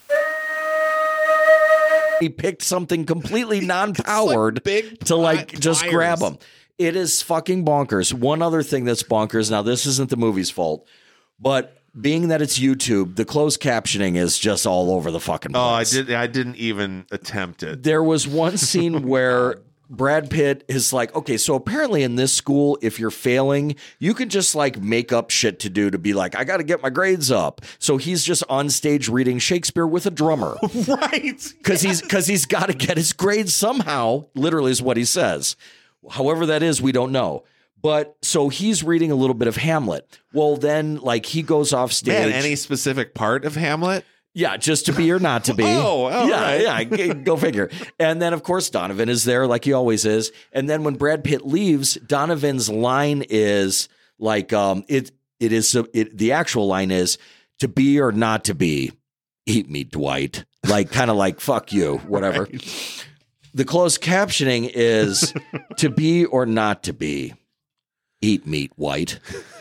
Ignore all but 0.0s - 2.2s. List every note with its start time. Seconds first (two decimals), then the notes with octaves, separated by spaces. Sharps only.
0.10 D5
0.16 D#5